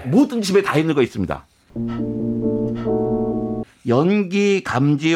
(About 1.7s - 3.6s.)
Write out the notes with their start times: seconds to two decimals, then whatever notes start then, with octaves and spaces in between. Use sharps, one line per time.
1.76 A#2
1.98 A3 D4
2.20 A#2
2.42 A3 D4
2.64 A#2
2.85 A3 D#4 F#4
3.07 A#2
3.28 A3 D#4 F#4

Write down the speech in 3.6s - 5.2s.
연기 감지